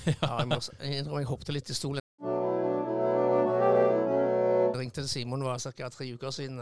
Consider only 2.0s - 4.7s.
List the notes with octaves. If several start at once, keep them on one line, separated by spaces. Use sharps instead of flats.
B2 F#3 A3 D4
E4
D4
B2 F#3 A3 E4
E4
D4
D4
B2 F#3 A3 F#4
G4
G4
E4
B2 F#3 A3 C#4